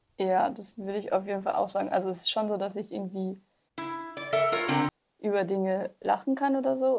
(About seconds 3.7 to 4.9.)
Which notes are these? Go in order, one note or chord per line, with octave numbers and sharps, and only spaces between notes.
E4
D5
A4 A#4 E5
F4 A#4 C#5
D3 C4 A#5